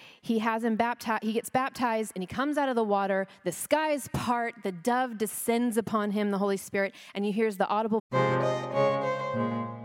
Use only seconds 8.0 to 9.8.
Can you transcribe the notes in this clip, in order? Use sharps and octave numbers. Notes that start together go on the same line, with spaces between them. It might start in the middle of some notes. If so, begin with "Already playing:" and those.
C3 F3 G#3 C5
D#5
C#3 G#3 C#5
C5
A#2 G#3